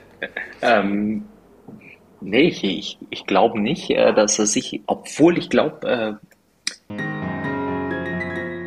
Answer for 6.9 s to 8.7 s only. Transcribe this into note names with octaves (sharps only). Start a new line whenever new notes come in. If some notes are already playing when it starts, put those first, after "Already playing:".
Already playing: G#2
D#3 A#6
F#2
C#3 A#6
F#2
F3 G#6
A#6
F#2
B6
G#6
F3 A#6